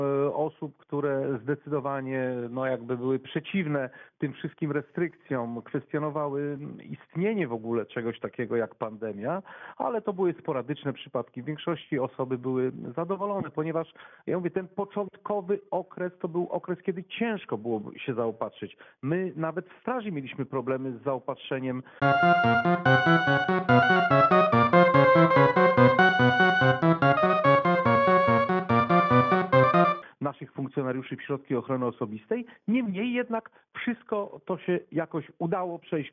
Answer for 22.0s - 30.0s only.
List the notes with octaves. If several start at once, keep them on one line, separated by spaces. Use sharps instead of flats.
C#3 F5
F3
A#2
F3
C3 F#5
E3
C#3
F#3
B2 F5
F#5
F#3
F5
C#3 E5
F#3 D#5
A#2 D5
F3 C5
C#3 C5
E3
C5
C#3 B4
F#3 C5
B2 C5
F#3 F#5
B2
F#3
C3
E3
C#3 F5
D#5
F#3
D#5
C#3 C#5
F3 C5
A#2 C#5
F#3
A#2
F#3
A#2 D5
F3 D5
B2
F#3
C3 C5
D5
F3 D#5
D5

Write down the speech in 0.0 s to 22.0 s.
y, osób, które zdecydowanie no, jakby były przeciwne tym wszystkim restrykcjom, kwestionowały istnienie w ogóle czegoś takiego jak pandemia, ale to były sporadyczne przypadki. W większości osoby były zadowolone, ponieważ ja mówię, ten początkowy okres to był okres, kiedy ciężko było się zaopatrzyć. My nawet w straży mieliśmy problemy z zaopatrzeniem